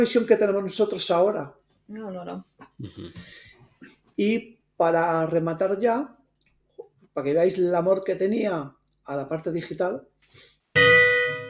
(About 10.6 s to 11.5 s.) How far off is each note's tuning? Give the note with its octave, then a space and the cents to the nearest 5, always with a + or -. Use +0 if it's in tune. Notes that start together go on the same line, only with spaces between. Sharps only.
B4 -5 D#5 +0